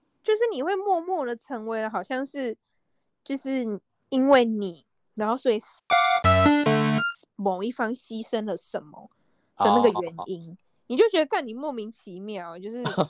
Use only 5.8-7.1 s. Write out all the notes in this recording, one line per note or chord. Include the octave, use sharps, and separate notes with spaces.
F5 F#5 D6
F#2 E5 E6
D4
D3 A3
F6